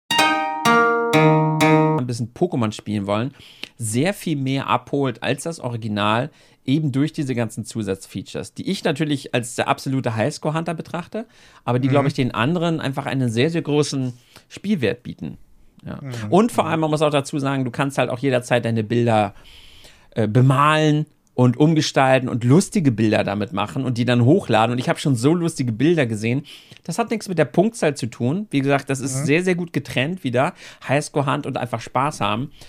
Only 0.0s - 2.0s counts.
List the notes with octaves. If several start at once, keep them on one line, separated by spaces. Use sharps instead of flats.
A#5
D#4 D#5 G5
A#3
D#3
D#3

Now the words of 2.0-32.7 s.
ein bisschen Pokémon spielen wollen, sehr viel mehr abholt als das Original, eben durch diese ganzen Zusatzfeatures, die ich natürlich als der absolute Highscore-Hunter betrachte, aber die, mhm. glaube ich, den anderen einfach einen sehr, sehr großen Spielwert bieten. Ja. Mhm. Und vor allem, man muss auch dazu sagen, du kannst halt auch jederzeit deine Bilder äh, bemalen und umgestalten und lustige Bilder damit machen und die dann hochladen. Und ich habe schon so lustige Bilder gesehen. Das hat nichts mit der Punktzahl zu tun. Wie gesagt, das ist mhm. sehr, sehr gut getrennt wieder. Highscore-Hand und einfach Spaß haben.